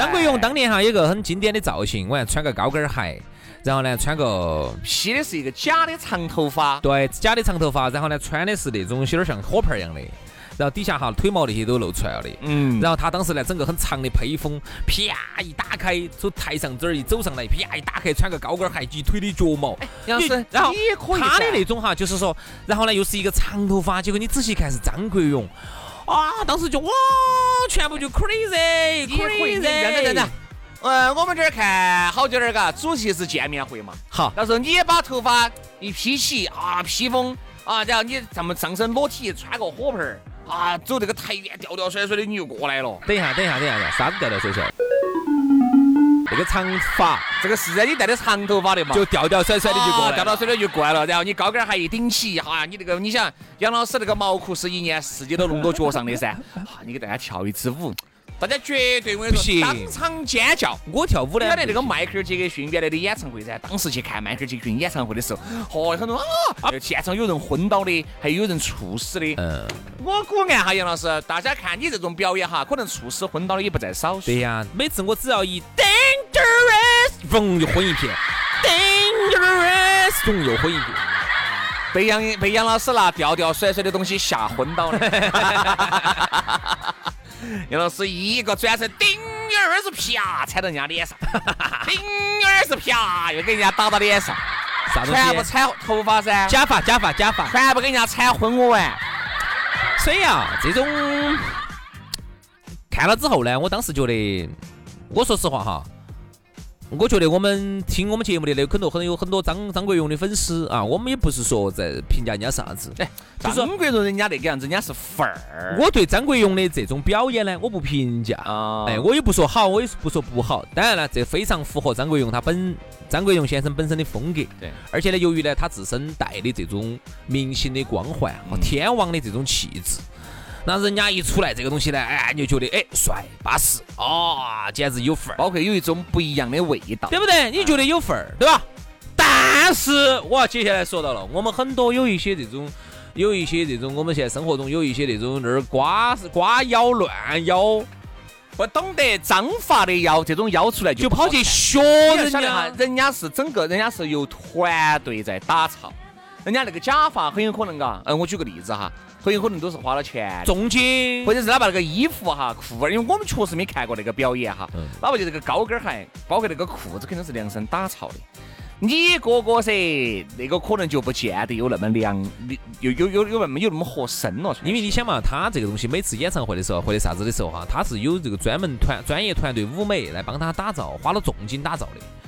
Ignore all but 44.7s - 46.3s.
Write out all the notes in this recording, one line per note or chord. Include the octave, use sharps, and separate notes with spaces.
B4
C#5
F#4
E4
D4
C#4
C#4
B3
C#4
D4